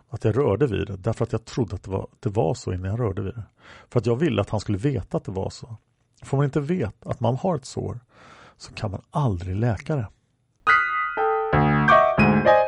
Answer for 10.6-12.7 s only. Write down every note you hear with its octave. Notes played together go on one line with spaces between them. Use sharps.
D#6 F6 F#6 B6 C7
A4 G5
D2
D#5 E5 F#5 C#6 D6 G6
D2 G#2 D#7
C5 D5 D#5 G#5